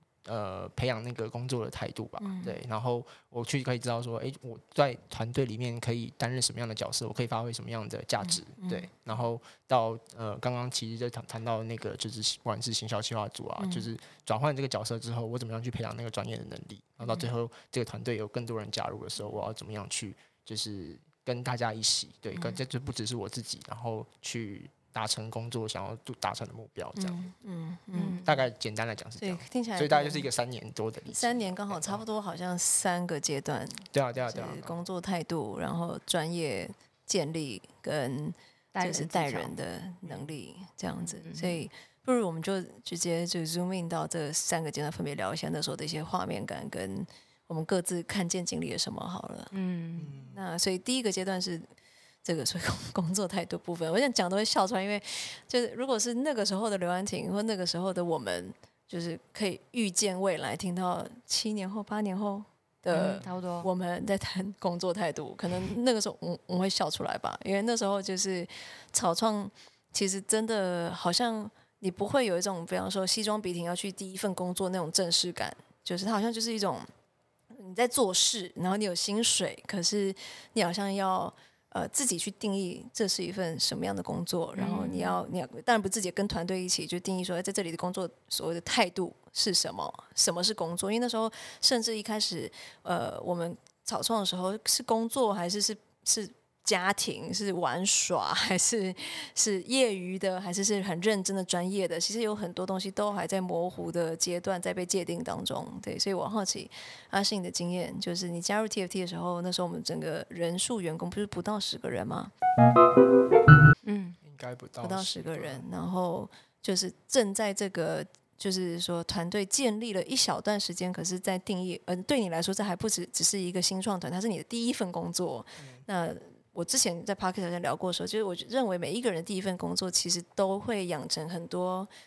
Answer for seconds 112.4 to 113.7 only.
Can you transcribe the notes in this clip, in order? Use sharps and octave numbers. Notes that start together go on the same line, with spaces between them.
F#5
B2 A#3 D#5 F5 G#5
F4 B4 E5 C6 D#6 E6
C4 G4 B4
F#4 A4 A#4 F5
D#2 B2 D3 D#3 E6 F#6